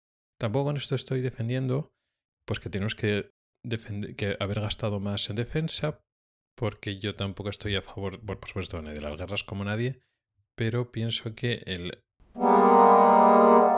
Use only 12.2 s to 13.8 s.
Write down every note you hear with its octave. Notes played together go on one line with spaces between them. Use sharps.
G3 G#3 A#3 B3